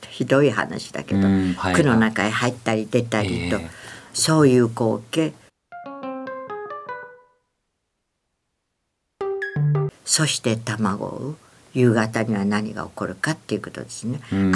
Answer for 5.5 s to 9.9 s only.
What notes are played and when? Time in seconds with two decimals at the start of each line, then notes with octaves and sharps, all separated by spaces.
5.72 F5
5.86 C#4
6.03 C4
6.27 C5
6.50 G#4
6.70 D5
6.89 B4
9.21 G4
9.42 G#6
9.56 D3
9.75 G4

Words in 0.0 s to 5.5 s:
ひどい話だけど、うん。ハエが区の中へ入ったり出たりと、ええそういう光景